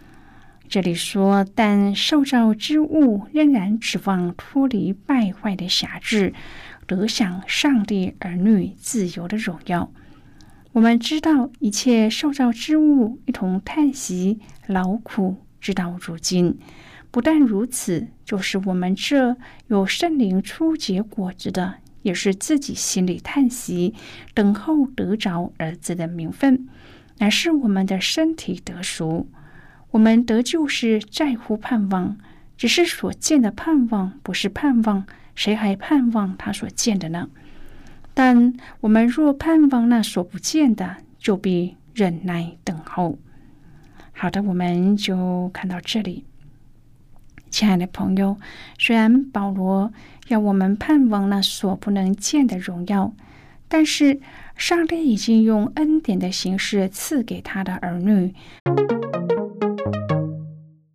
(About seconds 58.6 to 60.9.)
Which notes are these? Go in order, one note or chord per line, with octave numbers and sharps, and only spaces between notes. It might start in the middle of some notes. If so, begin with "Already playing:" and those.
C#3 F4
G#4
A#3 A#4
C#5
F3 D#5
A#4
G#3
G#3 G#4
C#5
G#2
D#5
D#3 C#5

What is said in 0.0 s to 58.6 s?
这里说：“但受造之物仍然指望脱离败坏的辖制，得享上帝儿女自由的荣耀。我们知道，一切受造之物一同叹息劳苦，直到如今。”不但如此，就是我们这有圣灵初结果子的，也是自己心里叹息，等候得着儿子的名分，乃是我们的身体得赎。我们得救是在乎盼望，只是所见的盼望不是盼望，谁还盼望他所见的呢？但我们若盼望那所不见的，就必忍耐等候。好的，我们就看到这里。亲爱的朋友，虽然保罗要我们盼望那所不能见的荣耀，但是上帝已经用恩典的形式赐给他的儿女，